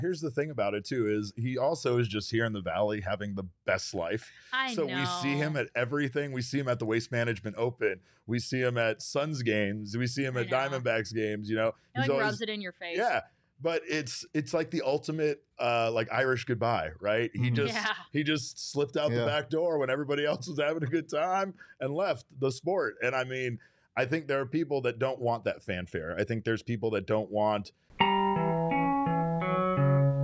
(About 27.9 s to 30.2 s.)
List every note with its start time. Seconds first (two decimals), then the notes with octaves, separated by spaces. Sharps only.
28.00 G3 A#5
28.36 E3
28.71 C#4
29.06 E3
29.41 F#3
29.77 C#3